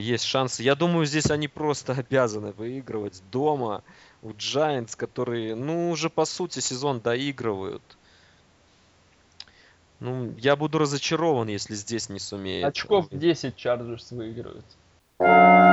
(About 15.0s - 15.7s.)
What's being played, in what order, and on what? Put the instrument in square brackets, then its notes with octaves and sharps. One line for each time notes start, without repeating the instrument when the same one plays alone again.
[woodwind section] F#2 D3 F#3 F5